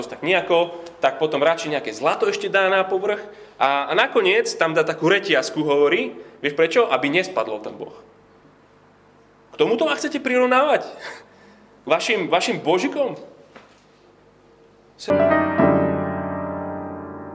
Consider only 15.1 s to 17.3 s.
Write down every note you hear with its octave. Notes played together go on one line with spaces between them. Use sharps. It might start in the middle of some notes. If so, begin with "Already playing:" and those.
Already playing: F#2 D3 G3 D4 D5
E5
D#4 D#5
F#2 D3 G3 E4 E5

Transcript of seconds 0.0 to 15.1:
dosť tak nejako, tak potom radšej nejaké zlato ešte dá na povrch a, a nakoniec tam dá takú reťazku, hovorí, vieš prečo? Aby nespadlo ten Boh. K tomuto ma chcete prirovnávať? Vašim, vašim božikom? Si